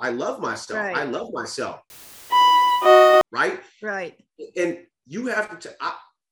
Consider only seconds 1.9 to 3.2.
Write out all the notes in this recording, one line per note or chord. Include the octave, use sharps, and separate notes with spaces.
B5
F#4 D#5